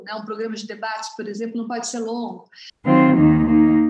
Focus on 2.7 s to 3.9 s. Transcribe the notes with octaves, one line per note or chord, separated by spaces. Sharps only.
D#3 F#3 C4 F4
D#2 D#3 A#3 D#4
D#3 A#3 D#4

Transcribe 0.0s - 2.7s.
Né? Um programa de debates, por exemplo, não pode ser longo,